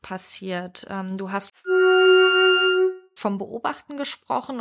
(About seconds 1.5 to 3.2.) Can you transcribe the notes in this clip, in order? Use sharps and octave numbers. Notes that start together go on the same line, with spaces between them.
F#4 F6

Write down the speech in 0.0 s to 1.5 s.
passiert. Ähm, du hast